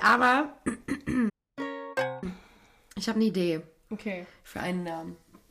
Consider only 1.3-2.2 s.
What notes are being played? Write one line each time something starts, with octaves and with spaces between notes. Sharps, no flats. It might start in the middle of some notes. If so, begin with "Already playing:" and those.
C#4 A#4 C#5
C3 C5 F#5 G#5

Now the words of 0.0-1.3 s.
Aber